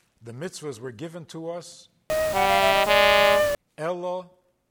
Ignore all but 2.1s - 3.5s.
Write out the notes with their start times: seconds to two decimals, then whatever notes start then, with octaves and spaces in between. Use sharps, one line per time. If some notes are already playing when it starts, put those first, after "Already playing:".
Already playing: D#5
2.34 G3 F#5
2.48 F5
2.61 E5
2.74 D#5
2.87 G#3 D5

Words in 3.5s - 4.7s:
elo